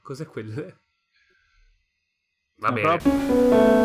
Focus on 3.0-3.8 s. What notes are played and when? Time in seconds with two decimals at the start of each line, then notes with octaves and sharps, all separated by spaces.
3.05 C#4
3.29 B3
3.52 A3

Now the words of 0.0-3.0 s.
Cos'è quello? Va Ma prova a bene.